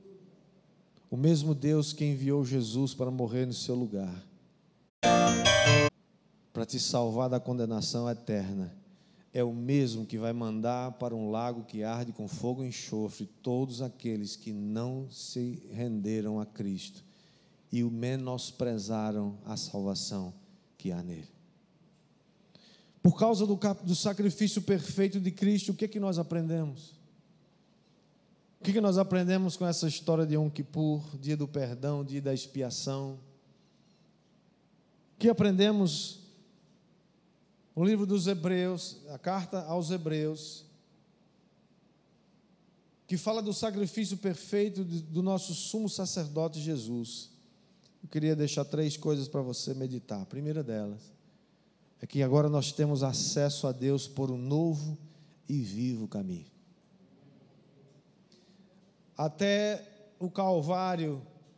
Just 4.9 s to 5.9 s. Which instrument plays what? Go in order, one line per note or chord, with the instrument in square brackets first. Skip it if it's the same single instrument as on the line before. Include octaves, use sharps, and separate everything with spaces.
[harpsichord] F3 A#3 D4
A#4
D5 D#5 G5 B5 C#6 D#6
D3 A4 B5 C6 D#6